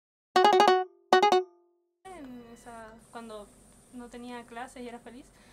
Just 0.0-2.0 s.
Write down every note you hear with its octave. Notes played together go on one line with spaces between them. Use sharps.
F#4
G#4
F#4
G#4
F#4
F#4
G#4
F#4